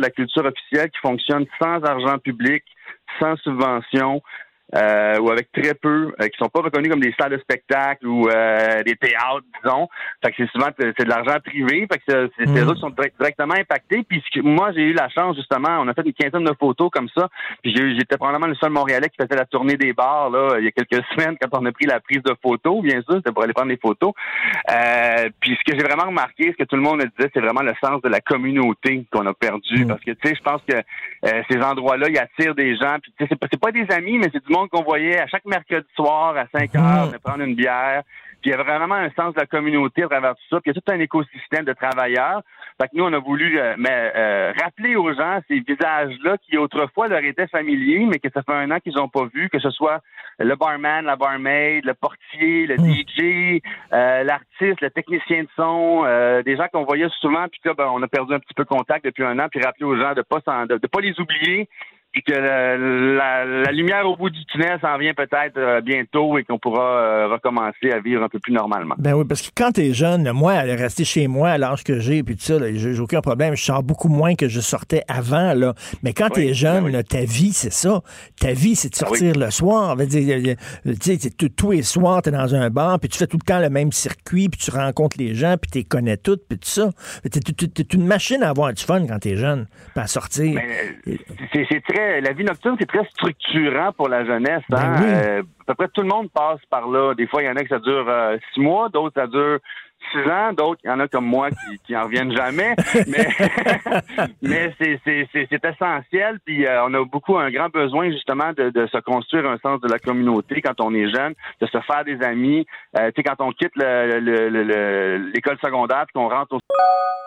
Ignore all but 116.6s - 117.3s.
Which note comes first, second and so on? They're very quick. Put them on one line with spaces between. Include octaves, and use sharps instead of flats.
C#5 D#6 F#5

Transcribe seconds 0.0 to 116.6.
de la culture officielle, qui fonctionnent sans argent public, sans subvention euh, ou avec très peu, euh, qui sont pas reconnus comme des salles de spectacle ou euh, des théâtres, disons. Fait que c'est souvent c'est de l'argent privé, fait que c'est mmh. eux qui sont directement impactés. Puis moi, j'ai eu la chance justement, on a fait une quinzaine de photos comme ça. Puis j'étais probablement le seul Montréalais qui faisait la tournée des bars là il y a quelques semaines quand on a pris la prise de photos, bien sûr, c'était pour aller prendre des photos. Euh, puis ce que j'ai vraiment remarqué, ce que tout le monde disait, c'est vraiment le sens de la communauté qu'on a perdu. Mmh. Parce que tu sais, je pense que euh, ces endroits-là, ils attirent des gens. Puis c'est pas, pas des amis, mais c'est du qu'on voyait à chaque mercredi soir à 5 heures, de prendre une bière. Puis il y avait vraiment un sens de la communauté à travers tout ça. Puis il y a tout un écosystème de travailleurs. Fait que nous, on a voulu euh, mais, euh, rappeler aux gens ces visages-là qui autrefois leur étaient familiers, mais que ça fait un an qu'ils n'ont pas vu, que ce soit le barman, la barmaid, le portier, le hmm. DJ, euh, l'artiste, le technicien de son, des gens qu'on voyait souvent, puis là, ben, on a perdu un petit peu contact depuis un an, puis rappeler aux gens de pas de, de pas les oublier, que la, lumière au bout du tunnel s'en vient peut-être euh, bientôt et qu'on pourra euh, recommencer à vivre un peu plus normalement. Ben oui, parce que quand t'es jeune, moi, aller rester chez moi à l'âge que j'ai, puis tout ça, j'ai aucun problème. Je sors beaucoup moins que je sortais avant, là. Mais quand t'es jeune, ben ta vie, c'est ça. Ta vie, c'est de ah sortir le soir. Tous les soirs, t'es dans un bar, puis tu fais tout le temps le même circuit, puis tu rencontres les gens, puis tu connais toutes, puis tout ça. T'es une machine à avoir du fun quand t'es jeune, pas à sortir. Ben, c'est très la vie nocturne, c'est très structurant pour la jeunesse. Hein? Ben euh, à peu près tout le monde passe par là. Des fois, il y en a que ça dure euh, six mois, d'autres ça dure six ans, d'autres, il y en a comme moi qui, qui en reviennent jamais, mais, mais c'est, essentiel, puis euh, on a beaucoup un grand besoin justement de, de se construire un sens de la communauté quand on est jeune, de se faire des amis. Euh, tu sais, quand on quitte le, le, le, l'école secondaire puis qu'on rentre au